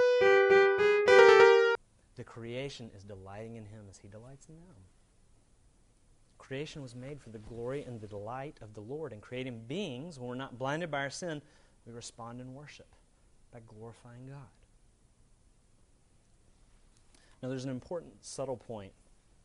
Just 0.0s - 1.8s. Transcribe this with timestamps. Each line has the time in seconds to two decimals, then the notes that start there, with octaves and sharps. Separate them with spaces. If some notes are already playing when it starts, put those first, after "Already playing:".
Already playing: B4
0.21 G4
0.50 G4
0.79 G#4
1.08 G4 B4
1.19 A#4
1.29 A4
1.40 A#4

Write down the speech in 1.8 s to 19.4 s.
The creation is delighting in Him as He delights in them. Creation was made for the glory and the delight of the Lord. And creating beings, when we're not blinded by our sin, we respond in worship by glorifying God. Now, there's an important, subtle point.